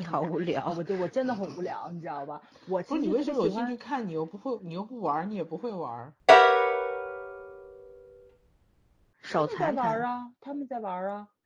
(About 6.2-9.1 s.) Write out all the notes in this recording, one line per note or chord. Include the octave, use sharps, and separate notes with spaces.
G4 A#4 B4 C#5 E5 F#5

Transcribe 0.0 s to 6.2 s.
好无聊，我就我真的很无聊，你知道吧？我不是你为什么有兴趣看？你又不会，你又不玩，你也不会玩。